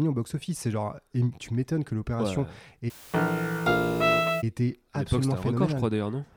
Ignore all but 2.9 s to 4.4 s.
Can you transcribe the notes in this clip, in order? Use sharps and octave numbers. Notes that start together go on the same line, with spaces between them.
A#1 E3 A4 F6
A#1 F5
E5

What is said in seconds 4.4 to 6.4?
ait été absolument un record, je phénoménale. crois d'ailleurs, non?